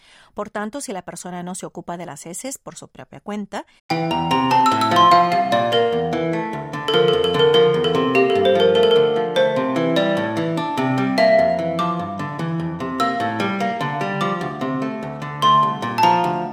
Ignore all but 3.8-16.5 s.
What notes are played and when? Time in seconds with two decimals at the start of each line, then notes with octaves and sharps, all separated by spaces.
3.90 E3 G5
4.11 E2 A#5
4.31 C3 A#5
4.51 C4 A5
4.66 E6
4.71 A2
4.81 E6
4.91 F3 C6
5.11 F3 F5
5.32 C2 F5
5.52 A#2 D5
5.72 A#3 A#4
5.92 E2
6.13 E3
6.33 A3
6.53 D2
6.73 D3
6.88 A4
6.93 F3 A#4
7.08 F2 A4
7.24 A4
7.34 D3
7.39 A#4
7.54 F3 A#4
7.74 E2
7.84 A4
7.95 C3
8.15 A#3 G4
8.30 A4
8.35 G2
8.45 C5
8.55 F3 A#4
8.75 A3 A#4
8.83 A4
8.91 D3 A#4
9.16 F3
9.36 A3 C5
9.56 C3
9.76 E3
9.96 G3 D5
10.17 A2
10.37 E3
10.57 D4
10.77 C3
10.98 G3
11.18 A#3 E5
11.39 F2
11.59 E3
11.79 F3 D6
11.99 G2
12.19 D3
12.39 E3
12.60 F2
12.80 C3
13.00 A#3 E6
13.20 A2
13.40 G3
13.60 A#3
13.81 D3
14.01 G3
14.21 F3 D6
14.41 D2
14.61 C3
14.82 A3
15.03 D2
15.22 D3
15.42 A3 C6
15.63 C2
15.82 A#2
15.98 A5
16.03 F3 A#5
16.24 D2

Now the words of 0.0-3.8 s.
Por tanto, si la persona no se ocupa de las heces por su propia cuenta,